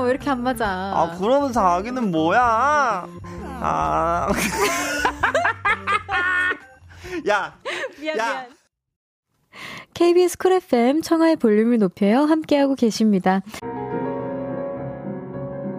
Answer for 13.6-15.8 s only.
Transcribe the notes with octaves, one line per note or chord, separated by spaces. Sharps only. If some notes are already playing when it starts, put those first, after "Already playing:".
C2 A#4
G#4
C3 F3 A#4
C#5
C2
C#5
C3 F3
C#5
C#2 C#5
C3 F#3 C5
C#2 C#5
C5
C3 F#3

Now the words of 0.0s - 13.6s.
왜 이렇게 안 맞아. 아, 그러면 자기는 뭐야? 아. 야. 미안, 야. 미안. KBS 쿨 FM 청하의 볼륨을 높여요. 함께하고 계십니다.